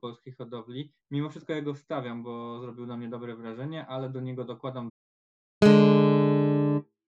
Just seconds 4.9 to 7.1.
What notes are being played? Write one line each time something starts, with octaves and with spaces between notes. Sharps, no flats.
D3 G#3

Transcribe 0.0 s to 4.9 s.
Polskich Hodowli. Mimo wszystko ja go wstawiam, bo zrobił na mnie dobre wrażenie, ale do niego dokładam